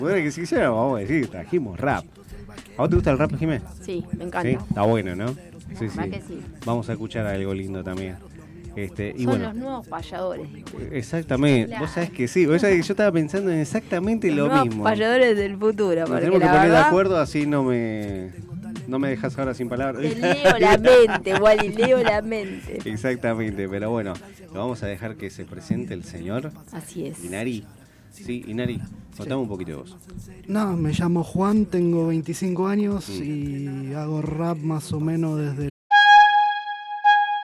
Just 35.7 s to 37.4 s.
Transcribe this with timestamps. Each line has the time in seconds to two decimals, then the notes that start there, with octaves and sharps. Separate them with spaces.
35.91 G#5
37.04 G#5